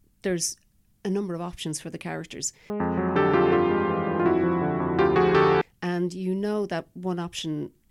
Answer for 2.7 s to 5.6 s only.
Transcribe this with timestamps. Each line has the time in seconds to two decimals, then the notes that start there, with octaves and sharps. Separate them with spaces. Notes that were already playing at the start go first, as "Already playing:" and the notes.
Already playing: G#3
2.80 F2
2.97 F#3
3.15 D3 G4 A4
3.33 F2 F4 G4
3.52 G2 F4 G4
3.70 G#3
3.89 E3
4.07 G2
4.20 F4
4.25 F2 E4 F#4
4.43 F3
4.61 D3
4.80 F2
4.98 D2 F4 G4
5.16 F3 F#4 G#4
5.35 D3 G4 A4